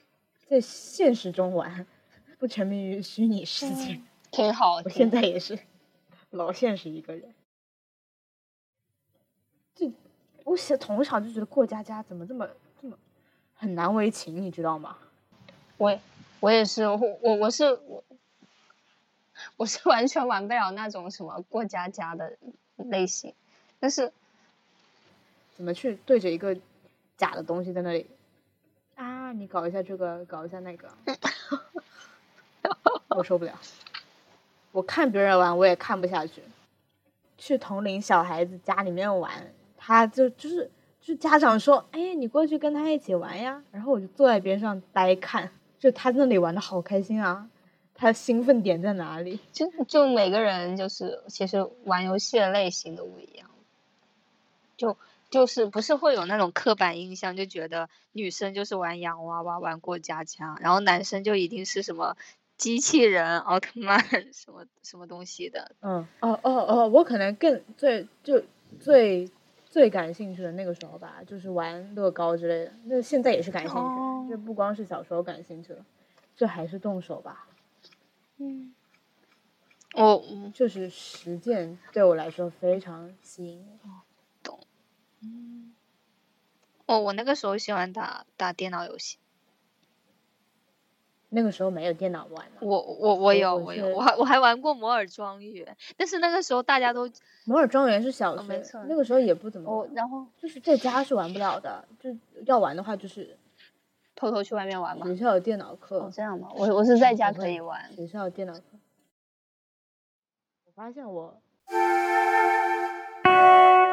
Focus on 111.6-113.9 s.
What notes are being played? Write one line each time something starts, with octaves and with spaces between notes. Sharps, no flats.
F4 A4 G5
F#4 D5 E5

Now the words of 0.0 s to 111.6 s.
在现实中玩，不沉迷于虚拟世界。挺好，我现在也是。老现实一个人，这我小从小就觉得过家家怎么这么这么很难为情，你知道吗？我我也是，我我我是我我是完全玩不了那种什么过家家的类型，但是怎么去对着一个假的东西在那里啊？你搞一下这个，搞一下那个，我受不了。我看别人玩，我也看不下去。去同龄小孩子家里面玩，他就就是就家长说：“哎，你过去跟他一起玩呀。”然后我就坐在边上呆看，就他那里玩的好开心啊！他兴奋点在哪里？就就每个人就是其实玩游戏的类型都不一样，就就是不是会有那种刻板印象，就觉得女生就是玩洋娃娃、玩过家家，然后男生就一定是什么。机器人、奥特曼什么什么东西的？嗯，哦哦哦，我可能更最就最最感兴趣的那个时候吧，就是玩乐高之类的。那现在也是感兴趣，就不光是小时候感兴趣了，这还是动手吧。嗯，我就是实践对我来说非常吸引。懂，嗯，哦，我那个时候喜欢打打电脑游戏。那个时候没有电脑玩。我我我有我有我还我还玩过摩尔庄园，但是那个时候大家都摩尔庄园是小学，没错，那个时候也不怎么。哦，然后就是在家是玩不了的，就要玩的话就是偷偷去外面玩嘛。学校有电脑课，哦这样吗？我我是在家可以玩。学校有电脑课。我发现我